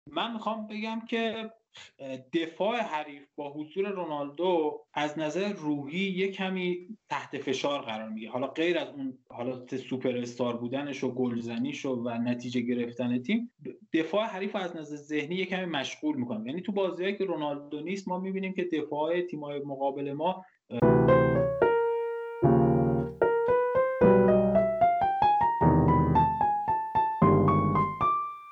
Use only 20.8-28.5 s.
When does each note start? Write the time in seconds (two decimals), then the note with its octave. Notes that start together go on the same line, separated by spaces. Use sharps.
20.82 D2 C3 E3 B4
21.08 C5
21.35 C#5
21.62 A#4
22.42 D#2 C#3 F3
23.22 A#4
23.48 B4
23.75 C5
24.01 B1 B2 G3 B4
24.28 D#5
24.55 E5
24.81 F5
25.01 G5
25.22 G#5
25.41 A#5
25.61 E1 E2 C3 D#3 A#5
25.88 B5
26.15 A5
26.41 G#5
26.68 A5
26.95 A5
27.22 G1 G2 D#3 G#3 C6
27.48 C#6
27.75 C6
28.01 D6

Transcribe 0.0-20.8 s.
من می‌خوام بگم که دفاع حریف با حضور رونالدو از نظر روحی یه کمی تحت فشار قرار میگه حالا غیر از اون حالات سوپر استار بودنش و گلزنیش و, و نتیجه گرفتن تیم دفاع حریف از نظر ذهنی یه کمی مشغول می‌کنه یعنی تو بازیهایی که رونالدو نیست ما می‌بینیم که دفاع تیمای مقابل ما